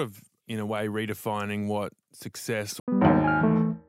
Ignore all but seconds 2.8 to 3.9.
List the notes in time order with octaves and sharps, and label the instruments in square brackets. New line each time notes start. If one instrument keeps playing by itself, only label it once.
[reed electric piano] G3 B3
[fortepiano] G#1 D#2
[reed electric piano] G#5 F6
E3 A3